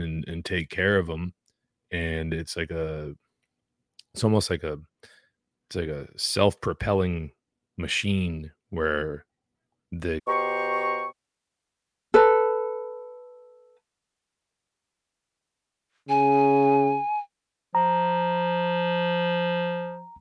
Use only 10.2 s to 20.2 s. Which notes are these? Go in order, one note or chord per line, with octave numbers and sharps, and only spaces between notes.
B2 G4 C5 A#5 C#6
A4 B4
C#3 G#5
F3 A#5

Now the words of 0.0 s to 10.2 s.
and, and take care of them. And it's like a, it's almost like a, it's like a self-propelling machine where the